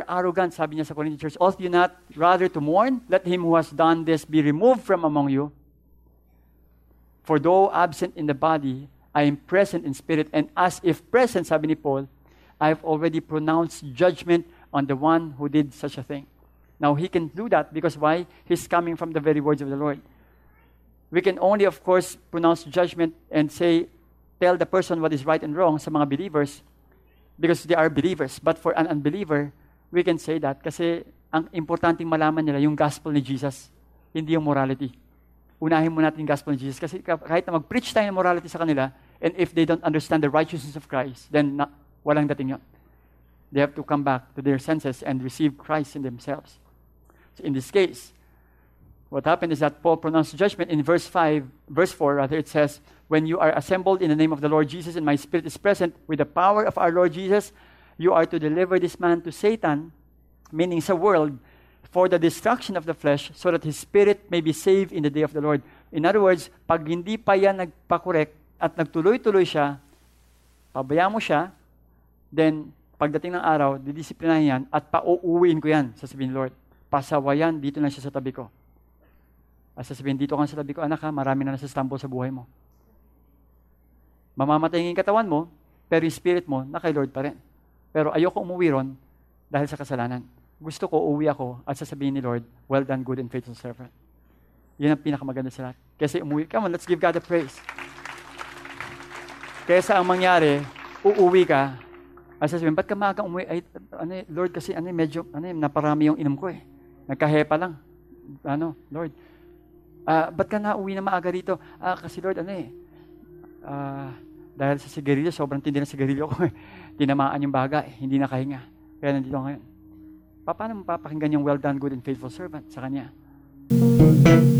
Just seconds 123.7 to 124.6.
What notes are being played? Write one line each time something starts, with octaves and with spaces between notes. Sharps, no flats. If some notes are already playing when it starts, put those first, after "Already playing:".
Already playing: C3 F3 A#3
A#3
D#3 F3
C#3
E3
A#3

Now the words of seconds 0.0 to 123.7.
arrogant, sabi niya sa Corinthian church, ought you not rather to mourn? Let him who has done this be removed from among you. For though absent in the body, I am present in spirit, and as if present, sabi ni Paul, I have already pronounced judgment on the one who did such a thing. Now, he can do that because why? He's coming from the very words of the Lord we can only, of course, pronounce judgment and say, tell the person what is right and wrong sa mga believers because they are believers. But for an unbeliever, we can say that kasi ang importanteng malaman nila yung gospel ni Jesus, hindi yung morality. Unahin mo natin yung gospel ni Jesus kasi kahit na mag-preach tayo ng morality sa kanila, and if they don't understand the righteousness of Christ, then na, walang dating yun. They have to come back to their senses and receive Christ in themselves. So in this case, what happened is that Paul pronounced judgment in verse 5, verse 4, rather, it says, When you are assembled in the name of the Lord Jesus and my spirit is present with the power of our Lord Jesus, you are to deliver this man to Satan, meaning sa world, for the destruction of the flesh, so that his spirit may be saved in the day of the Lord. In other words, pag hindi pa yan nagpakorek at nagtuloy-tuloy siya, pabayaan mo siya, then pagdating ng araw, didisiplinahin yan at pauuwiin ko yan, sasabihin Lord. Pasawayan, dito na siya sa tabi ko. At sasabihin, dito ka sa tabi ko, anak ha, marami na nasastumble sa buhay mo. Mamamatay yung katawan mo, pero yung spirit mo, na kay Lord pa rin. Pero ayoko umuwi ron dahil sa kasalanan. Gusto ko, uwi ako at sasabihin ni Lord, well done, good and faithful servant. Yan ang pinakamaganda sa lahat. Kasi umuwi, come on, let's give God the praise. Kesa ang mangyari, uuwi ka, at sasabihin, ba't ka maagang umuwi? Ay, ano, Lord, kasi ano, medyo, ano, naparami yung inom ko eh. Nagkahepa lang. Ano, Lord, Uh, ba't ka nauwi na maaga rito? Ah, kasi Lord, ano eh, uh, dahil sa sigarilyo, sobrang tindi ng sigarilyo ko eh. Tinamaan yung baga eh, hindi nakahinga. Kaya nandito ngayon. Pa, paano mo papakinggan yung well done, good and faithful servant sa Kanya?